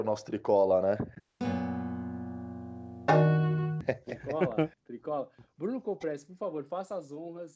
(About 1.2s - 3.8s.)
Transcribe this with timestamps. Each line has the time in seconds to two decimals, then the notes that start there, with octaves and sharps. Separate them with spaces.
1.41 F#2 A#2 B3
3.08 D#3 D4 D#4 F#4 A#4 G#5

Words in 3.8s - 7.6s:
Tricola, tricola. Bruno Copress, por favor, faça as honras